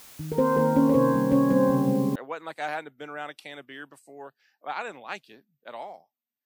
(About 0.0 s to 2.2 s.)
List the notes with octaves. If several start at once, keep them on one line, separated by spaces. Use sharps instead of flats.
D#3
A#4
A#3 C4 C5
D#3 A#3 A#4
A#3 C#4 C#5
C#5
C3 C4 C5
G3 A#3
C3 C#4 C#5
G3 A#3 C4 C5
C#3
G#3